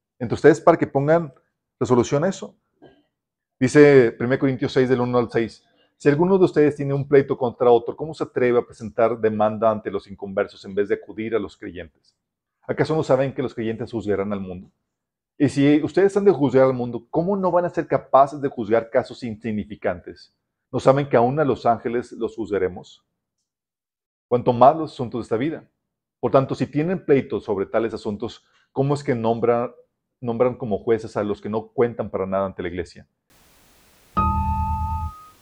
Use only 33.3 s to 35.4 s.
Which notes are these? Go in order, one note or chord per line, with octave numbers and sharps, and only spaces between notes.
D1 E2 G3 A5 D#6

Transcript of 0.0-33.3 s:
entre ustedes para que pongan resolución a eso. Dice 1 Corintios 6 del 1 al 6. Si alguno de ustedes tiene un pleito contra otro, ¿cómo se atreve a presentar demanda ante los inconversos en vez de acudir a los creyentes? ¿Acaso no saben que los creyentes juzgarán al mundo? Y si ustedes han de juzgar al mundo, ¿cómo no van a ser capaces de juzgar casos insignificantes? ¿No saben que aún a los ángeles los juzgaremos? Cuanto más los asuntos de esta vida. Por tanto, si tienen pleitos sobre tales asuntos, ¿cómo es que nombran, nombran como jueces a los que no cuentan para nada ante la iglesia?